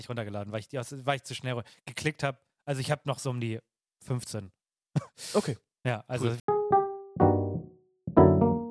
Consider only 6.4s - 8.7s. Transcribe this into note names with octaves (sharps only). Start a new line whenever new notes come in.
G#4
G4
G2 D#3 G3 A#3 F#4
F#2 D3 F#3 A#3 E4
A#3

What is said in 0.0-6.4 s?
nicht runtergeladen, weil ich die, aus, weil ich zu schnell geklickt habe. Also ich habe noch so um die 15. Okay. Ja, also Cool.